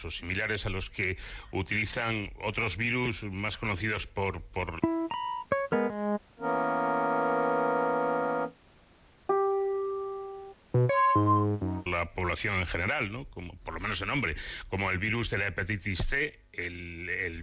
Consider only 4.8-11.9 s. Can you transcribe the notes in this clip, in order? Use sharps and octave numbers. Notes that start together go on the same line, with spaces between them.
E4
A#5 B5
C#5
G#3 B3 A#4
G#3
E3 A#3 B3 C#4 A#4
G4
B2
C#5 C6
G#2
F#2 D#4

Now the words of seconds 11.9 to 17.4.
la población en general, ¿no? como, por lo menos en nombre, como el virus de la hepatitis C, el,